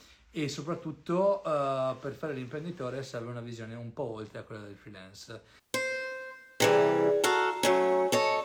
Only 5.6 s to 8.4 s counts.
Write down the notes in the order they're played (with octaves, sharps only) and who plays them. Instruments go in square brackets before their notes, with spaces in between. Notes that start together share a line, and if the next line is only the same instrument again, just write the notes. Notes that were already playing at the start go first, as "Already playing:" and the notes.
[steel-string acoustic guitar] C5
[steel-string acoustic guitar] C3 E3 G3 [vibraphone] G#4 D5
[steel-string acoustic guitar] F#4 A4 F5 [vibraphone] A#5
[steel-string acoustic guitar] F#3 A3 C#4
A4 C#5 D#5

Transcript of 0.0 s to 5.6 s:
E soprattutto eh, per fare l'imprenditore serve una visione un po' oltre a quella del freelance.